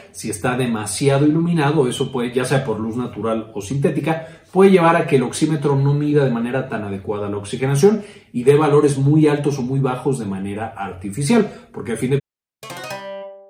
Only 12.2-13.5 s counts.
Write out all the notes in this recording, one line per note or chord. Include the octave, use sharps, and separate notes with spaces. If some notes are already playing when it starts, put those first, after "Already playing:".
A3
F3
F#4
D#4
G3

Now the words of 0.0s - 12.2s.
Si está demasiado iluminado, eso puede, ya sea por luz natural o sintética, puede llevar a que el oxímetro no mida de manera tan adecuada la oxigenación y dé valores muy altos o muy bajos de manera artificial, porque a fin de